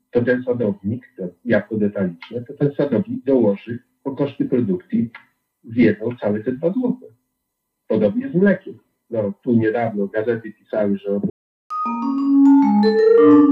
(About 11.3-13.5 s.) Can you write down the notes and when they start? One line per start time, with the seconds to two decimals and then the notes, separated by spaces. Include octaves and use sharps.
11.70 D#6
11.86 A#3
12.02 C#4
12.18 C#4
12.46 A5
12.62 G#3
12.83 A4
12.99 A#4
13.18 D4
13.31 C#4